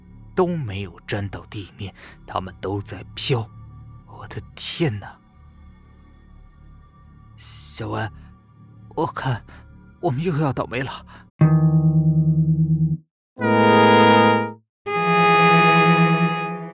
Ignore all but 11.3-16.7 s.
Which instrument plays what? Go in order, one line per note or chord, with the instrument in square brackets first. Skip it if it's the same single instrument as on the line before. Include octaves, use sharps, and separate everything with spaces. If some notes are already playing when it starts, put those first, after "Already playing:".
[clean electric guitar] E2 D#3
[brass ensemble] A2 G#3 B3 G#4 A#4
[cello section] E3 F3 [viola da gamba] G#4